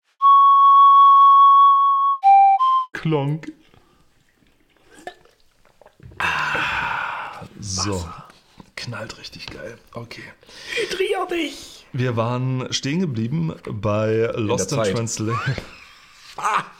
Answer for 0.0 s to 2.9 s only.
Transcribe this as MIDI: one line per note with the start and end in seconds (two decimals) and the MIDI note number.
0.21 2.13 85
2.23 2.55 79
2.59 2.79 84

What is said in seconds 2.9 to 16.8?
Klonk. So. Knallt richtig geil. Okay. Hydrier dich! Wir waren stehen geblieben bei Lost in Zeit. Translation.